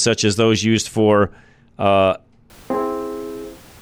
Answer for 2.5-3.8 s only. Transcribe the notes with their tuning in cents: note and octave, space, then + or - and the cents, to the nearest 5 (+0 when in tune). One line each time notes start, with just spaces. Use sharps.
C4 +0 E4 +0 G#4 +0